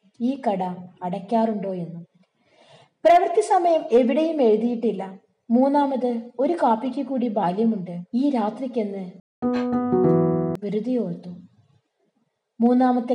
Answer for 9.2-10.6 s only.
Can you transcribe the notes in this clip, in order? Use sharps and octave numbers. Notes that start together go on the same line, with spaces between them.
B3
B3
F#3
E3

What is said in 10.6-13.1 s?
വെറുതെ ഓർത്തു. മൂന്നാമത്തെ